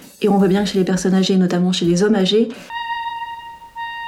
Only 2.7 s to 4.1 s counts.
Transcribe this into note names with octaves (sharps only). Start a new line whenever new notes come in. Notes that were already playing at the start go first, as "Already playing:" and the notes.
Already playing: A#5
A#5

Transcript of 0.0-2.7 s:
Et on voit bien que chez les personnes âgées, notamment chez les hommes âgés,